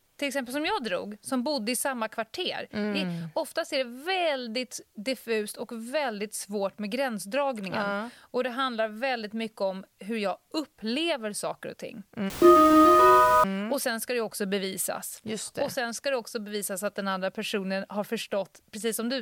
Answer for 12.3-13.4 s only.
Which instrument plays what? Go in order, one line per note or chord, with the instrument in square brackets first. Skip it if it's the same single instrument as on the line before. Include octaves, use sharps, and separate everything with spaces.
[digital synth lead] F4 [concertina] D#5
[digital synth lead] D#4
[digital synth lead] D#4 [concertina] D#5
[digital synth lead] F4
[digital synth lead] F#4 [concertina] B4
[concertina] D#5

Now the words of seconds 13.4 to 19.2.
Och sen ska det också bevisas. Det. Och sen ska det också bevisas att den andra personen har förstått, precis som du